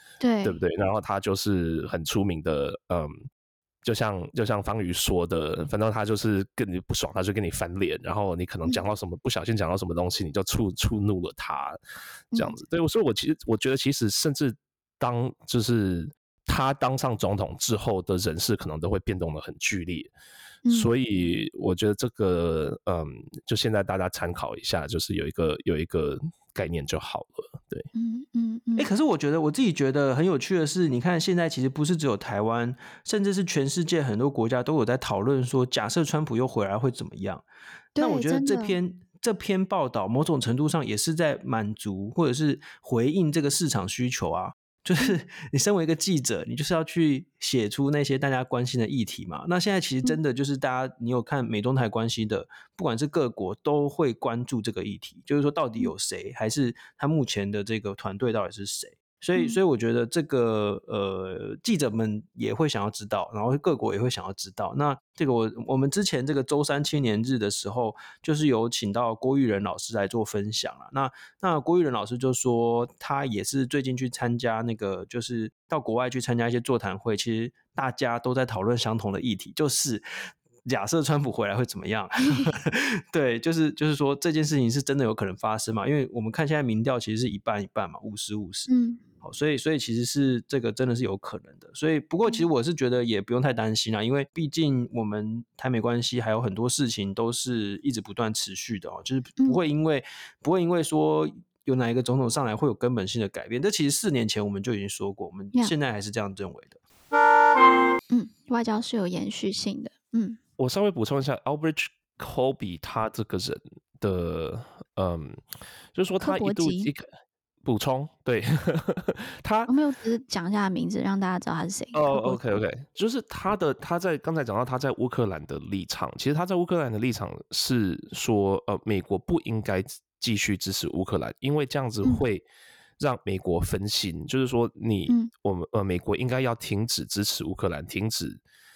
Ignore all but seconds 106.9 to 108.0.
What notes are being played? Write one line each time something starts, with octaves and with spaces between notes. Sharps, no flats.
D4 A#4
A#2 C4 C5 C6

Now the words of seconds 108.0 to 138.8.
嗯，外交是有延续性的。嗯，我稍微补充一下，Albert Colby 他这个人 的，嗯，就是说他一度一个。补充，对他，我没有只是讲一下名字，让大家知道他是谁。哦、oh，OK OK，就是他的他在刚才讲到他在乌克兰的立场，其实他在乌克兰的立场是说，呃，美国不应该 继续支持乌克兰，因为这样子会让美国分心，嗯、就是说你，嗯、我们呃，美国应该要停止支持乌克兰，停止。